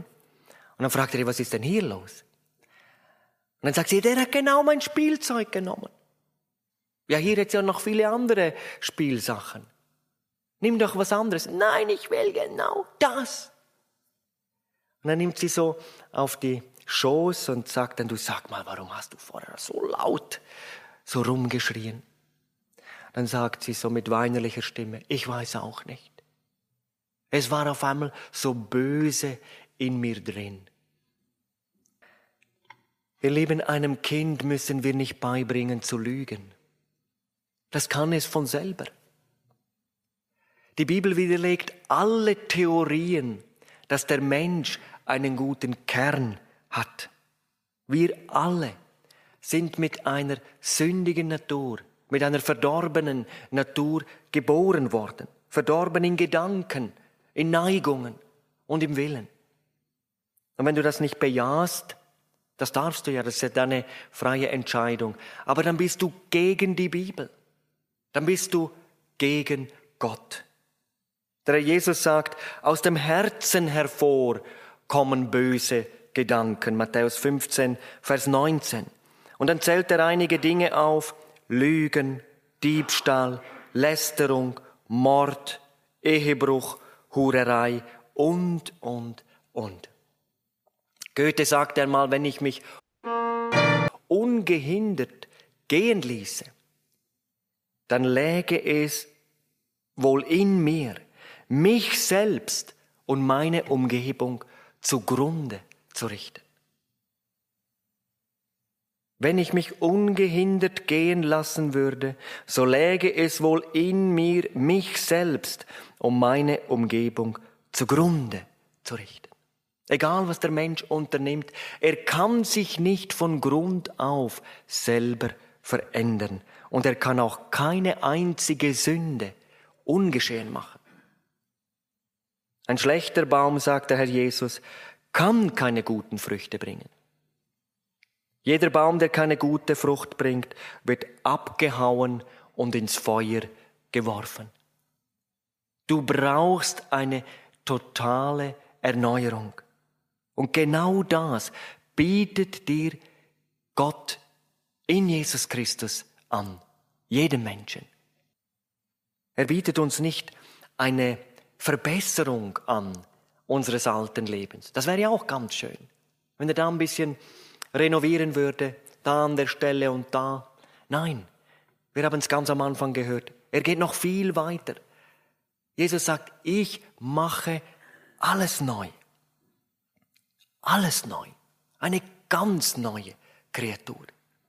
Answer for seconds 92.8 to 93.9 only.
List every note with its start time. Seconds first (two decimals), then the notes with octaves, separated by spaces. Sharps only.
93.04 A#3
93.52 B2 D3 E3 A#4 D5